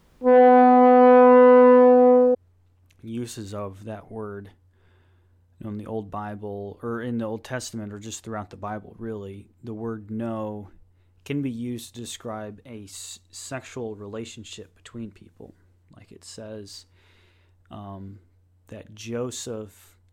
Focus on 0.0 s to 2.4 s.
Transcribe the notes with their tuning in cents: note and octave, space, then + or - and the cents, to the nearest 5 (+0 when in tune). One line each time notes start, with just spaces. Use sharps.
B3 +20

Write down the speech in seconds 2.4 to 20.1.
uses of that word in the Old Bible or in the Old Testament or just throughout the Bible, really. The word know can be used to describe a s- sexual relationship between people. Like it says um, that Joseph